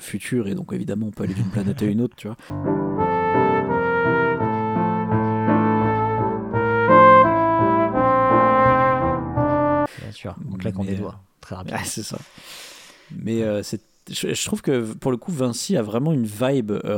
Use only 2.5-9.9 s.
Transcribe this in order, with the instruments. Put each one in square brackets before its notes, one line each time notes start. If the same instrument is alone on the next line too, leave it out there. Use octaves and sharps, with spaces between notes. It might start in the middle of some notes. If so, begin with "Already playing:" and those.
Already playing: [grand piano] G1
G2 E3 G3 D4
[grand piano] F2 [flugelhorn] A4
[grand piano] C3 G3 A#3 D4
[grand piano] F2 [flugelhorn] A#4
[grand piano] C3 E3
[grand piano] A2 [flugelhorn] A4
[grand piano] F3 A3
[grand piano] A2 [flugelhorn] A4
[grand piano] E3 A3 D4 F4
A1
A2 G3
[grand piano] A2 [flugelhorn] A#4
[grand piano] F3 A3 D4 F4 [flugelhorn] C5
[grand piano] A1 [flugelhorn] E4
[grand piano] A2 G3
[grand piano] A#1 [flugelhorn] C4
[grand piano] A#2 A3 D4 F4
F1
E2 E3
[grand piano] F1 [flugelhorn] D4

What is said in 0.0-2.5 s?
le futur et donc évidemment on peut aller d'une planète à une autre, tu vois.